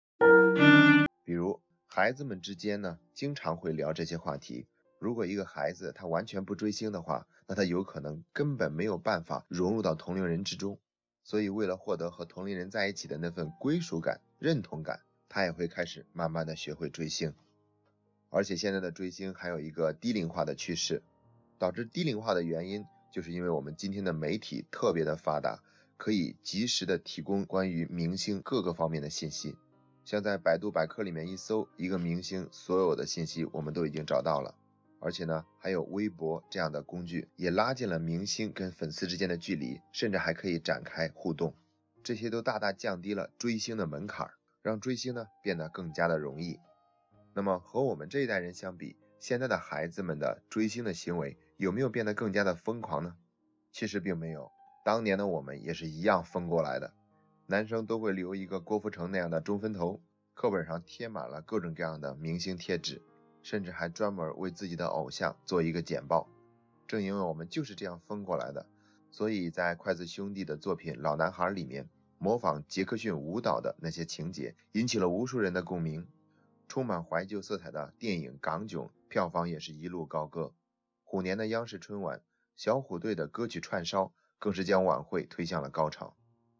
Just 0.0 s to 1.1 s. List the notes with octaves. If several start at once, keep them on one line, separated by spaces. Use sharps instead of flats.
F#3 E4 A#4
D3 D#3 C#4 D4